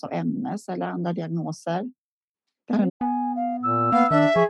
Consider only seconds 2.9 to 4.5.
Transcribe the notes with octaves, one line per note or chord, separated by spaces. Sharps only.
B3 G#5
F5
A#2 E6
A#3 B3 F5
D#3 D4 E5
F3 G#4 C#6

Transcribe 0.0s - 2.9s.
av MS eller andra diagnoser. Där mm.